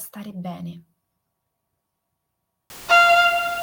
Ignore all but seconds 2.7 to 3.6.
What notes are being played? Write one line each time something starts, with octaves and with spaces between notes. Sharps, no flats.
F5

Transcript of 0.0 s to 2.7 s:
stare bene.